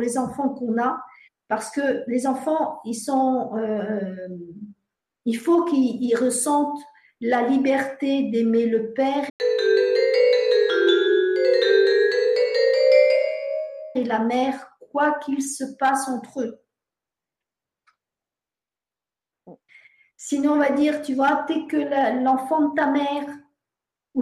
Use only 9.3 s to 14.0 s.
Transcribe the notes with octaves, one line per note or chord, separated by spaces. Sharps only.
A4 B4
G4 A4
A4 B4
A#4 C5
B4 C#5
A4 B4
G#4 A#4
F4 G4
F#4 G#4
C5
B4
A#4
G4 A4
G#4 A#4
A4 B4
B4 C#5
A#4 C5
C5 D5
C5 D5
C#5 D#5